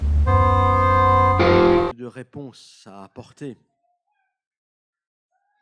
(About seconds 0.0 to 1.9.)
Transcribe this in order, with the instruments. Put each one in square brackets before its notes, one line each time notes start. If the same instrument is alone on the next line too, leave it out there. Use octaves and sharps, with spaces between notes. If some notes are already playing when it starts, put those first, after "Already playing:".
[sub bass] D2
[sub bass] F#2 [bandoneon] B3 C5
[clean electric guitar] F4 G4 C5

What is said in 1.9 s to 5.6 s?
de réponses à apporter.